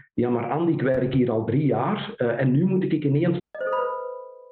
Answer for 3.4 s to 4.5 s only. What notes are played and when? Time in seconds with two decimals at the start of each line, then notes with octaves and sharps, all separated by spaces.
3.55 D#5
3.61 C5
3.67 A4
3.73 B5
3.79 B4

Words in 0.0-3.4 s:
ja maar Andy, ik werk hier al drie jaar uh, en nu moet ik ineens